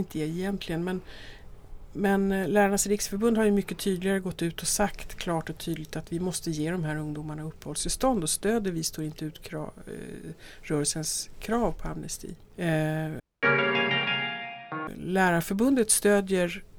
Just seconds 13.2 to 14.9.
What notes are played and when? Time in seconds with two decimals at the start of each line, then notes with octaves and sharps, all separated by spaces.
13.43 C#3 G3 A#3 C#4 A#4 C#5
13.58 C#5 F5
13.75 F5 G#5
13.91 G5 A#5
14.07 F5 G#5
14.72 D#3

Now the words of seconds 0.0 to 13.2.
inte är egentligen, men, men eh, Lärarnas riksförbund har ju mycket tydligare gått ut och sagt klart och tydligt att vi måste ge de här ungdomarna uppehållstillstånd och stöder Vi står inte ut krav, eh, rörelsens krav på amnesti. Eh,